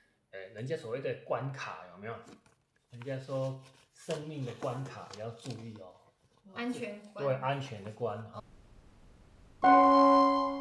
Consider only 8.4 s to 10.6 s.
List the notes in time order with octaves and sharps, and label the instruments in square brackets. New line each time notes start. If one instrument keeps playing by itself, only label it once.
[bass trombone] C#4 [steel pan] F#5 [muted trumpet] C6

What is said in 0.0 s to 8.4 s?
呃，人家所谓的关卡有没有？人家说生命的关卡也要注意哦，安全关对安全的关哈。